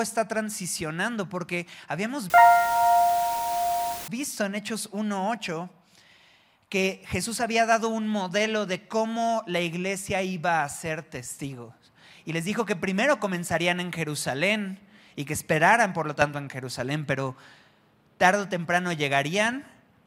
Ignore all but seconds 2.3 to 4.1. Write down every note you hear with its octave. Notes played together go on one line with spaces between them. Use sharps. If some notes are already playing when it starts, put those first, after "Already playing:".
F5 A#5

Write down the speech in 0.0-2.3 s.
está transicionando, porque habíamos